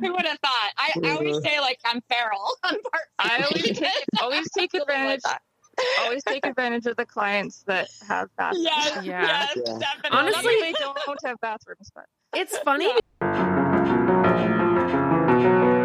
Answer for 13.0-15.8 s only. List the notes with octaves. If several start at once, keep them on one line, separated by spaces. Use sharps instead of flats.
G1
F#2
C#3
C#2
B2
F#3
A#1
A2
F3
F2
C#3
E3
B2
F#3
B3